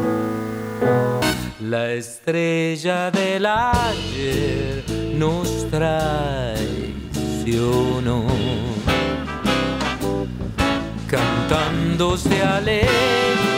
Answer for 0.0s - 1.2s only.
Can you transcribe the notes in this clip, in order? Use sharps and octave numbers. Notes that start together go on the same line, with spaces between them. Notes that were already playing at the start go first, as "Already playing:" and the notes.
Already playing: A2 E3 B3
B2 G#3 B3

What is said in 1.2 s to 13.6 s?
La estrella del ayer nos traicionó, cantando se alejó